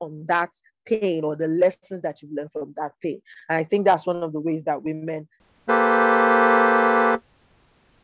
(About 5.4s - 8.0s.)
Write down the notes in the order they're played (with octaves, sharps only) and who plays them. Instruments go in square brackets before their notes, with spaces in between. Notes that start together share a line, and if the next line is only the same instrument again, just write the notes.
[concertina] A#3 G4 A4 B4 C5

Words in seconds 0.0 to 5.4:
on that pain or the lessons that you've learned from that pain. And I think that's one of the ways that women